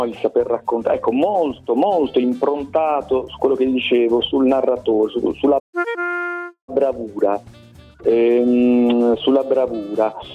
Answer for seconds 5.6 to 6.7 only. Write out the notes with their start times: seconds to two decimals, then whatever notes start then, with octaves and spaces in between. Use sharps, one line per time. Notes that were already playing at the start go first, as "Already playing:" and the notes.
5.75 F4
5.86 A#4
5.96 F4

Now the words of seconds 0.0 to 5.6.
il saper raccontare, ecco, molto, molto improntato su quello che dicevo, sul narratore, su, sulla